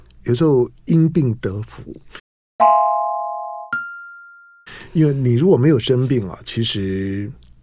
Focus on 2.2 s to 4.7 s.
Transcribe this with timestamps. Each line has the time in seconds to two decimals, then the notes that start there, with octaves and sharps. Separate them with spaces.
2.60 E5 F5 G#5 C6
3.73 F6